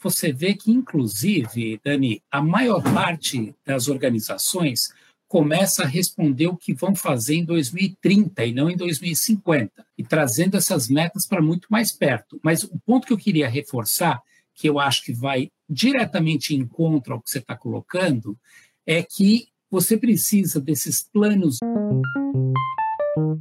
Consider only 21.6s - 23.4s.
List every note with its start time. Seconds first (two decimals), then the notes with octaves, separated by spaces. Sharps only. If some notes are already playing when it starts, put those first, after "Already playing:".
21.62 A#3
21.76 G#3
21.91 C3
22.04 F6
22.16 C#4
22.34 C3
22.56 C6
22.78 A5
23.00 D5
23.17 D#3